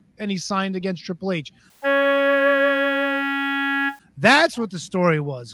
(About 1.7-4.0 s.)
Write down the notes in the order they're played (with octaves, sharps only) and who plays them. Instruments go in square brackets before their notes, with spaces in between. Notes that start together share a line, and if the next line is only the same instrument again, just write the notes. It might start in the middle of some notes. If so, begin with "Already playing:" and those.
[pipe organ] C#4 G#6 [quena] C#5